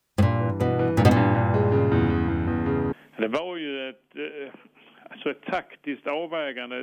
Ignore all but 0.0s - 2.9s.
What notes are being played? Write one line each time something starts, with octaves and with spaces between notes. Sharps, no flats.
A2
G2 A#2
E3
B2 E3
E3
G2 A#2
B2
A#2
G2
G2
G#3
C#3
E2
E2
E2
E2
C#3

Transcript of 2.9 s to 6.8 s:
Det var ju ett, eh, alltså ett taktiskt avvägande.